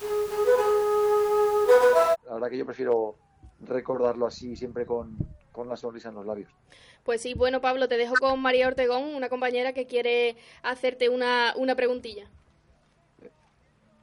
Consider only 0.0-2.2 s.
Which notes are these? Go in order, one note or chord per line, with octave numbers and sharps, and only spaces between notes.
G#4
G#4
B4
G#4
B4
B4
E5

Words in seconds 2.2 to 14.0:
La verdad que yo prefiero recordarlo así, siempre con, con la sonrisa en los labios. Pues sí, bueno, Pablo, te dejo con María Ortegón, una compañera que quiere hacerte una, una preguntilla.